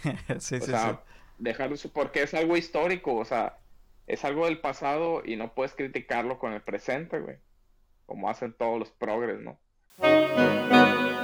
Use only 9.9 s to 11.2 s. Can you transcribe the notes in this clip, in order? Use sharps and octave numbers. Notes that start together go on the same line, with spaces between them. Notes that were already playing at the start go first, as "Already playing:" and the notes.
F#2 C#3 F#3 D#4
G#2 D#3 F#3 B3
G#2 D#3 F#3 B3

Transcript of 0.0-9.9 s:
sí, O sí, sea, sí. su- porque es algo histórico, o sea, es algo del pasado y no puedes criticarlo con el presente, güey. Como hacen todos los progres, ¿no?